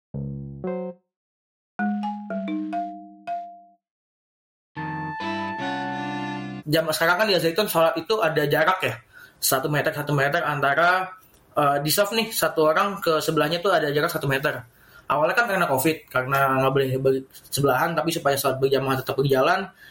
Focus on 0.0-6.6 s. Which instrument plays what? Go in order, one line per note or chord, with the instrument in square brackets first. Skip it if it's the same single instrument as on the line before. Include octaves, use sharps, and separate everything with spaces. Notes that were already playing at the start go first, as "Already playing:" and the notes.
[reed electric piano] C#2
F#3 C5
[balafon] G#3
G#5
G3
D#4
F5
F5
[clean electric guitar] F2 D#3 [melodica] A5
[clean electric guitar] G2 B4 [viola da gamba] E4
[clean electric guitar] C2 F#5 [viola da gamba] C#4 F4
[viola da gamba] D4 F4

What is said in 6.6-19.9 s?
Jam sekarang kan di Zaitun sholat itu ada jarak ya. Satu meter satu meter antara eh, di soft nih satu orang ke sebelahnya tuh ada jarak satu meter awalnya kan karena covid karena nggak boleh bersebelahan tapi supaya sholat berjamaah tetap berjalan